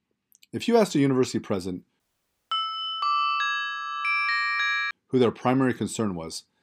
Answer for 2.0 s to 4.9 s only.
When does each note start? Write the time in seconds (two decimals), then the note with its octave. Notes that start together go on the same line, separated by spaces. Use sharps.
2.51 E6
3.02 D6
3.40 G#6
4.05 D7
4.29 A#6
4.59 G#6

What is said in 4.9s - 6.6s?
who their primary concern was,